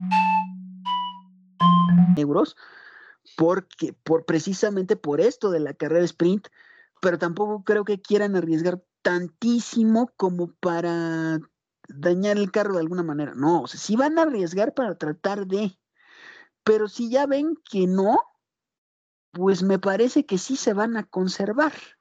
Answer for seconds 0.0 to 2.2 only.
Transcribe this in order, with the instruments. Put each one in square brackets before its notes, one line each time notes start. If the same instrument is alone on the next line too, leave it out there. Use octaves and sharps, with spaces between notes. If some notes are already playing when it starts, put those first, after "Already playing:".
Already playing: [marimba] F#3
[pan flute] A5
B5
[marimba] F3 [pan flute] C6
[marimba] F3
F#3